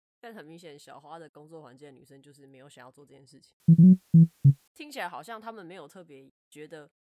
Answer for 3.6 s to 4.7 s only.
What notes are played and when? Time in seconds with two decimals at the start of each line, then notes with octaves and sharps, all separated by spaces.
3.68 E3
3.78 E3
3.83 F#3
4.14 E3
4.45 C#3